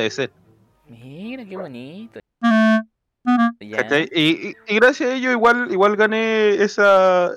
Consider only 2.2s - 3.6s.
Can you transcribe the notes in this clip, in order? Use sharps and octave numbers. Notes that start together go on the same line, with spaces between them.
A#3
A3
B3
A#3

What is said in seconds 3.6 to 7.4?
ya. Y, y- y gracias a ello igual, igual gané esa